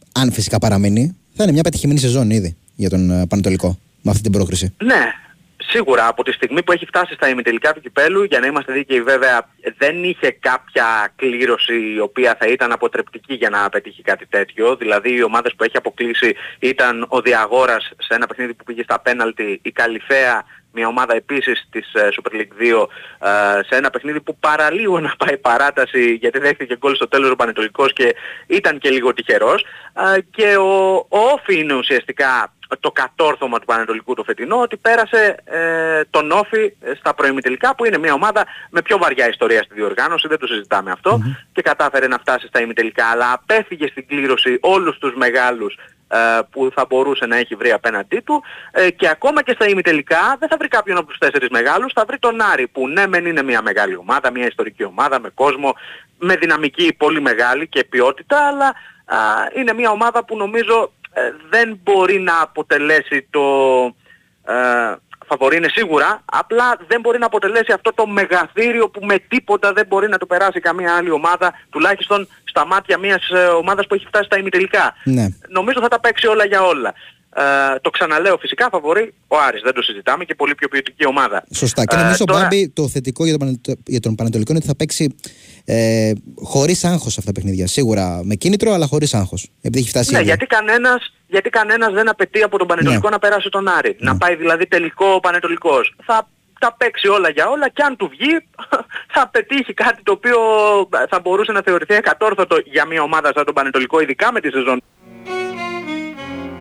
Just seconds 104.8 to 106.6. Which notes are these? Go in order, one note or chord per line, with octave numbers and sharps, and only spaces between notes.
A#2 F#3
F#4
F4
D#4
F2 C3 F3 C#4